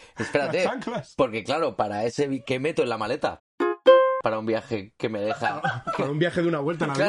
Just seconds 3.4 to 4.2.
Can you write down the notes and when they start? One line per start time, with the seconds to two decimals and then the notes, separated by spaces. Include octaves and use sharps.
3.60 F4 G#4
3.86 F4 C5